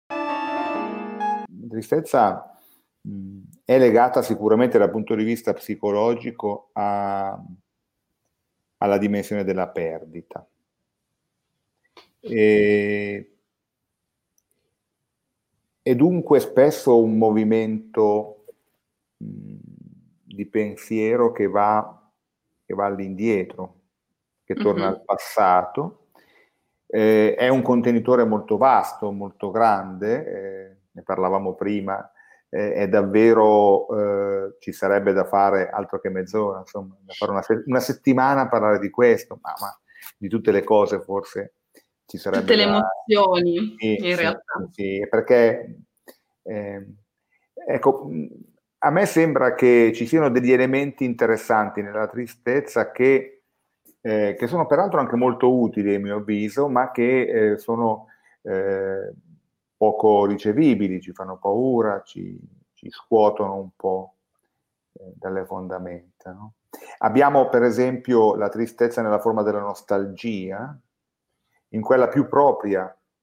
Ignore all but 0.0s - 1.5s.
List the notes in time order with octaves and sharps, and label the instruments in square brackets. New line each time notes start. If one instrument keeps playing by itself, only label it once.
[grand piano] D4 E4 [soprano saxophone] A5
[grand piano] C#4 D#4
D4 E4
D#4 F4
D4 E4
G#3 A#3
[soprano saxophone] G#5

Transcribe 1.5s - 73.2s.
La tristezza mh, è legata sicuramente dal punto di vista psicologico a, alla dimensione della perdita. E, e dunque spesso un movimento di pensiero che va, che va all'indietro, che torna mm-hmm. al passato. Eh, è un contenitore molto vasto, molto grande, eh, ne parlavamo prima, eh, è davvero, eh, ci sarebbe da fare altro che mezz'ora, insomma, da fare una, una settimana a parlare di questo, ma, ma, di tutte le cose forse ci sarebbe Tutte da... le emozioni, sì, in sì, realtà. Sì, perché, eh, ecco, a me sembra che ci siano degli elementi interessanti nella tristezza che, eh, che sono peraltro anche molto utili a mio avviso, ma che eh, sono eh, poco ricevibili, ci fanno paura, ci, ci scuotono un po' eh, dalle fondamenta. No? Abbiamo per esempio la tristezza nella forma della nostalgia, in quella più propria